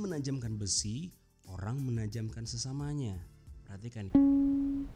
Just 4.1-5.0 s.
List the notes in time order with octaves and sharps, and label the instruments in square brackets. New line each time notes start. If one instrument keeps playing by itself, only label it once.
[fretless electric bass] C#4